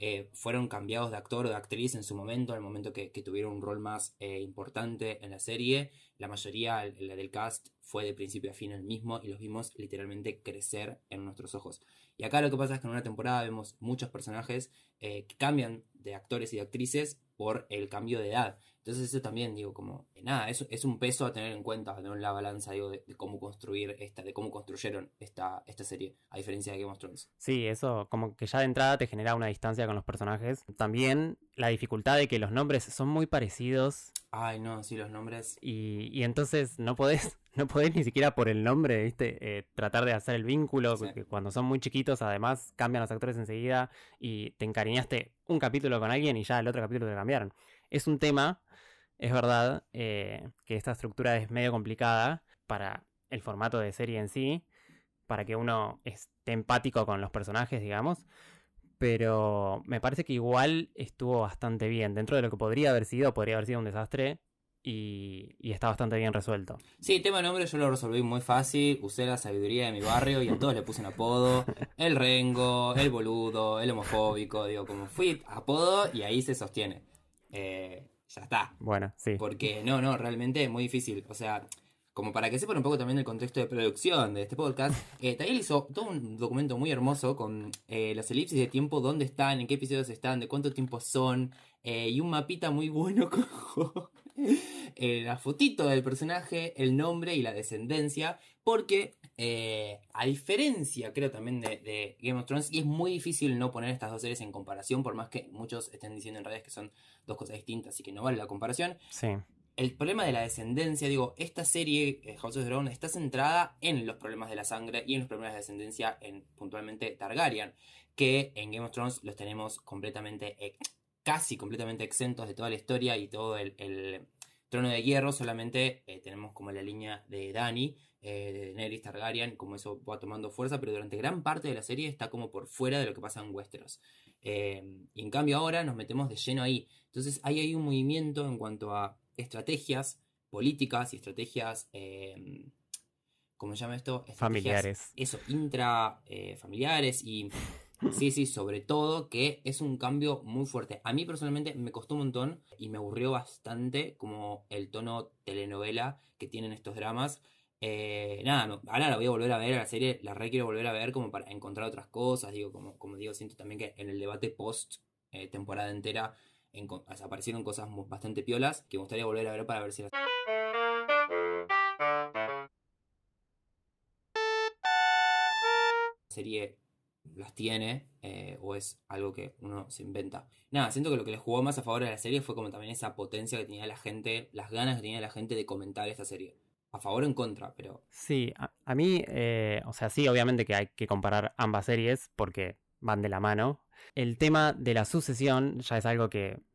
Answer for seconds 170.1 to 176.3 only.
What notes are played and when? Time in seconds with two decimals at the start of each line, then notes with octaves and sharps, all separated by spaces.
170.14 C#4
170.27 B4
170.47 A3
170.74 A#3
171.09 D4
171.30 F2
171.70 G4
172.00 D3
172.35 A2
172.48 C#3
174.36 A4
174.85 F#5 A5
175.64 A#4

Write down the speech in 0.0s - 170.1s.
eh, fueron cambiados de actor o de actriz en su momento, en el momento que, que tuvieron un rol más eh, importante en la serie. La mayoría la del cast fue de principio a fin el mismo y los vimos literalmente crecer en nuestros ojos. Y acá lo que pasa es que en una temporada vemos muchos personajes eh, que cambian de actores y de actrices por el cambio de edad. Entonces eso también, digo, como, eh, nada, eso es un peso a tener en cuenta, en la balanza, digo, de, de cómo construir esta, de cómo construyeron esta, esta serie, a diferencia de Game of Thrones. Sí, eso como que ya de entrada te genera una distancia con los personajes. También la dificultad de que los nombres son muy parecidos Ay, no, sí, los nombres. y, y entonces no podés, no podés ni siquiera por el nombre, ¿viste? Eh, tratar de hacer el vínculo, Sí. porque cuando son muy chiquitos además cambian los actores enseguida y te encariñaste un capítulo con alguien y ya el otro capítulo te cambiaron. Es un tema, es verdad, eh, que esta estructura es medio complicada para el formato de serie en sí, para que uno esté empático con los personajes, digamos. Pero me parece que igual estuvo bastante bien. Dentro de lo que podría haber sido, podría haber sido un desastre. Y, y está bastante bien resuelto. Sí, tema de nombre yo lo resolví muy fácil. Usé la sabiduría de mi barrio y a todos le puse un apodo. El rengo, el boludo, el homofóbico. Digo, como fui apodo y ahí se sostiene. Eh, ya está. Bueno, sí. Porque no, no, realmente es muy difícil. O sea, como para que sepan un poco también del contexto de producción de este podcast, eh, Tayel hizo todo un documento muy hermoso con eh, las elipsis de tiempo, dónde están, en qué episodios están, de cuánto tiempo son, eh, y un mapita muy bueno con eh, la fotito del personaje, el nombre y la descendencia, porque a diferencia, creo también de, de Game of Thrones, y es muy difícil no poner estas dos series en comparación, por más que muchos estén diciendo en redes que son dos cosas distintas y que no vale la comparación, Sí. El problema de la descendencia, digo, esta serie, eh, House of the Dragon, está centrada en los problemas de la sangre y en los problemas de descendencia, en puntualmente Targaryen, que en Game of Thrones los tenemos completamente, eh, casi completamente exentos de toda la historia y todo el, trono de hierro, solamente eh, tenemos como la línea de Dany, eh, de Daenerys Targaryen, como eso va tomando fuerza, pero durante gran parte de la serie está como por fuera de lo que pasa en Westeros. Y en cambio ahora nos metemos de lleno ahí. Entonces hay ahí un movimiento en cuanto a estrategias políticas y estrategias, eh, ¿cómo se llama esto? Estrategias, Familiares. Eso, intra eh, familiares y sí, sí, sobre todo que es un cambio muy fuerte. A mí personalmente me costó un montón y me aburrió bastante como el tono telenovela que tienen estos dramas. Eh, nada, no, ahora la voy a volver a ver a la serie, la re quiero volver a ver como para encontrar otras cosas, digo, como, como digo, siento también que en el debate post eh, temporada entera sea, aparecieron cosas bastante piolas que me gustaría volver a ver para ver si la